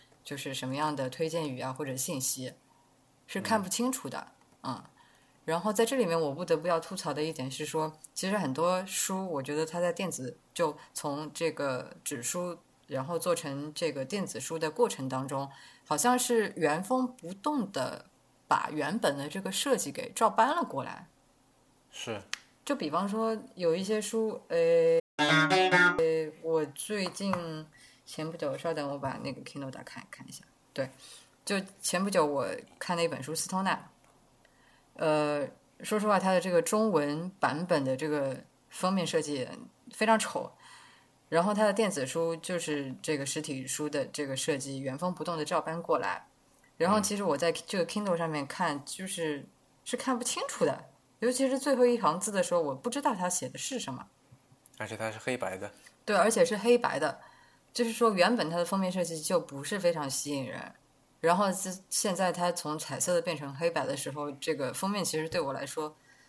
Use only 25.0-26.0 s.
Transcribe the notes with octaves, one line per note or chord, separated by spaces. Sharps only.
D3
D#3
F#3
F3